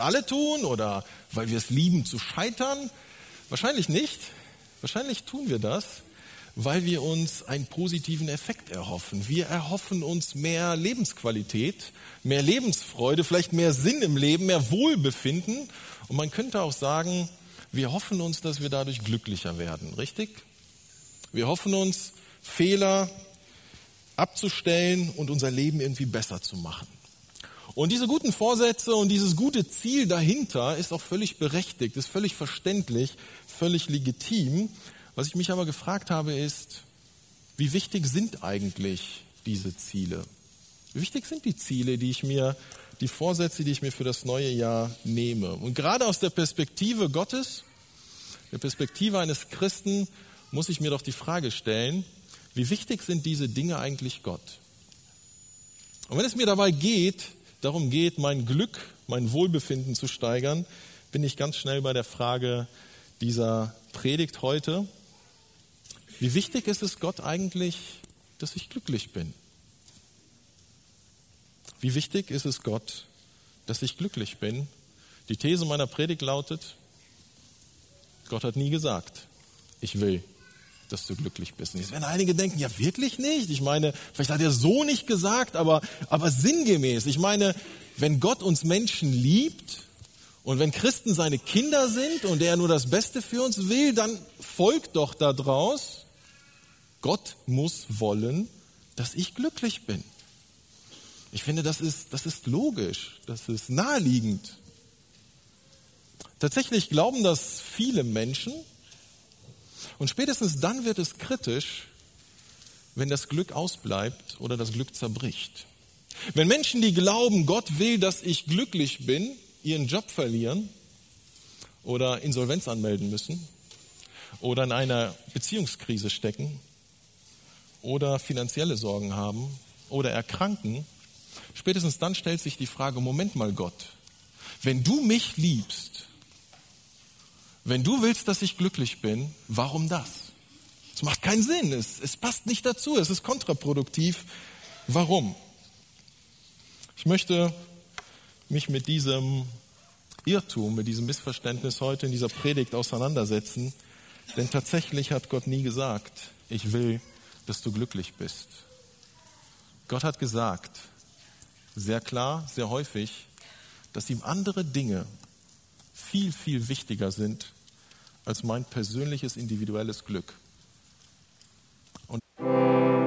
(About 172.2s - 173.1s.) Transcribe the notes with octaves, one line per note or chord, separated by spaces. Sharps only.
C3 E3 G3 C4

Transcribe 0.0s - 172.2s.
alle tun oder weil wir es lieben zu scheitern? Wahrscheinlich nicht. Wahrscheinlich tun wir das, weil wir uns einen positiven Effekt erhoffen. Wir erhoffen uns mehr Lebensqualität, mehr Lebensfreude, vielleicht mehr Sinn im Leben, mehr Wohlbefinden. Und man könnte auch sagen, wir hoffen uns, dass wir dadurch glücklicher werden, richtig? Wir hoffen uns, Fehler abzustellen und unser Leben irgendwie besser zu machen. Und diese guten Vorsätze und dieses gute Ziel dahinter ist auch völlig berechtigt, ist völlig verständlich, völlig legitim. Was ich mich aber gefragt habe, ist, wie wichtig sind eigentlich diese Ziele? Wie wichtig sind die Ziele, die ich mir, die Vorsätze, die ich mir für das neue Jahr nehme? Und gerade aus der Perspektive Gottes, der Perspektive eines Christen, muss ich mir doch die Frage stellen, wie wichtig sind diese Dinge eigentlich Gott? Und wenn es mir dabei geht, darum geht, mein Glück, mein Wohlbefinden zu steigern, bin ich ganz schnell bei der Frage dieser Predigt heute. Wie wichtig ist es Gott eigentlich, dass ich glücklich bin? Wie wichtig ist es Gott, dass ich glücklich bin? Die These meiner Predigt lautet, Gott hat nie gesagt, ich will, dass du glücklich bist. Und jetzt werden einige denken, ja wirklich nicht? Ich meine, vielleicht hat er so nicht gesagt, aber, aber sinngemäß. Ich meine, wenn Gott uns Menschen liebt und wenn Christen seine Kinder sind und er nur das Beste für uns will, dann folgt doch daraus, Gott muss wollen, dass ich glücklich bin. Ich finde, das ist, das ist logisch, das ist naheliegend. Tatsächlich glauben das viele Menschen und spätestens dann wird es kritisch, wenn das Glück ausbleibt oder das Glück zerbricht. Wenn Menschen, die glauben, Gott will, dass ich glücklich bin, ihren Job verlieren oder Insolvenz anmelden müssen oder in einer Beziehungskrise stecken oder finanzielle Sorgen haben oder erkranken, spätestens dann stellt sich die Frage, Moment mal Gott, wenn du mich liebst, wenn du willst, dass ich glücklich bin, warum das? Es macht keinen Sinn, es, es passt nicht dazu, es ist kontraproduktiv. Warum? Ich möchte mich mit diesem Irrtum, mit diesem Missverständnis heute in dieser Predigt auseinandersetzen, denn tatsächlich hat Gott nie gesagt, ich will dass du glücklich bist. Gott hat gesagt, sehr klar, sehr häufig, dass ihm andere Dinge viel, viel wichtiger sind als mein persönliches, individuelles Glück. Und